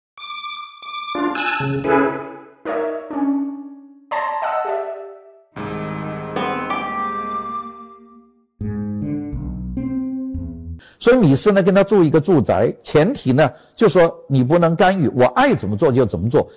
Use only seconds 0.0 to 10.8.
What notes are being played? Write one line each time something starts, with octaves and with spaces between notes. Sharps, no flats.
D6
D6
D4 F4
G#5 A5 E6 F#6
C#3
C#4 E4 G#4 A4 B4
D#4 A#4 C#5 D5 E5
C#4 D4
C#5 D5 A5 A#5 C6 A#6
D#5 F#5 A5 E6
G4 D5 E5
C2 G#2 D#3
B3 C4
A#3 G4 D6
G#2
D3
B1
C4
E2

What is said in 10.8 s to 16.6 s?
所以米斯呢跟他住一个住宅，前提呢就说你不能干预，我爱怎么做就怎么做。